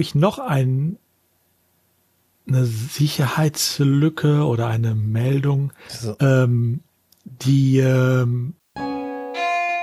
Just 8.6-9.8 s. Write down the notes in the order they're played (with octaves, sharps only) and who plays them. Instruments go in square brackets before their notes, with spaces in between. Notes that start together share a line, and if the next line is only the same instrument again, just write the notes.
[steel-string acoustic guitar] B3 C#4 G#5
[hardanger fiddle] F4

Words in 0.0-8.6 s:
ich noch ein, eine Sicherheitslücke oder eine Meldung, so. ähm, die ähm,